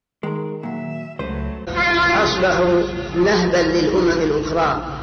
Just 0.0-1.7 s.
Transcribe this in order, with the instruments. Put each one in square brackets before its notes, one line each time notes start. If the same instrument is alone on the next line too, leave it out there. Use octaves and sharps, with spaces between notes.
[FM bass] D#3 [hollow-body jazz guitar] G#3 A#4
[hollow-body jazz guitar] A#2 F#3 [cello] E5
[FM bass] C#2 [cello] F#3 A3 [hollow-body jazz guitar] B4 C5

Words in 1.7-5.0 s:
أصبحوا نهبا للأمم الأخرى